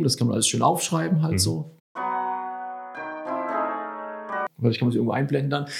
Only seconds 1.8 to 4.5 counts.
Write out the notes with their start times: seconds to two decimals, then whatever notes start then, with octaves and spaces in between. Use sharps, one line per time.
1.95 F#3 B3 F#5 C#6
2.95 D#3 G5
3.25 F3 C4 E4
3.49 A3 C#4 D#4 G#4
4.29 G3 F#4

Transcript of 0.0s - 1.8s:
Das kann man alles schön aufschreiben halt so.